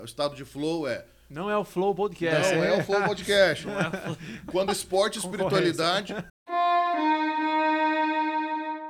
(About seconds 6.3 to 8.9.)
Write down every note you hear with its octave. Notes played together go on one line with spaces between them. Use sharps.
F4
D#4
D#4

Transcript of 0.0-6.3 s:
O estado de flow é. Não é o Flow Podcast. Não é, é o Flow Podcast. é quando esporte e espiritualidade.